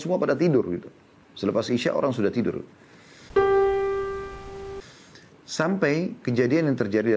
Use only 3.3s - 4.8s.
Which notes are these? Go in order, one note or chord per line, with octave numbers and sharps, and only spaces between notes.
G4